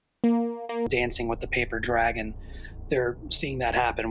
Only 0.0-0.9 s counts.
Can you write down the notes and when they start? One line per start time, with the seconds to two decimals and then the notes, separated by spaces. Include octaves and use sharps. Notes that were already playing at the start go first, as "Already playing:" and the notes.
0.24 A#3
0.69 A#3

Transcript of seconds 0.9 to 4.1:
dancing with the paper dragon. They're seeing that happen